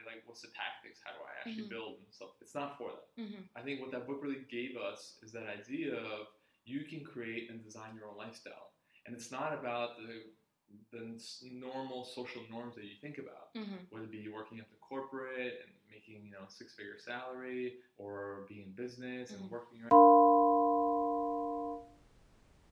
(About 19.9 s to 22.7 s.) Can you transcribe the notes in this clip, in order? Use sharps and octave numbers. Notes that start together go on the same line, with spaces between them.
D4 A#4 F5 B5 C6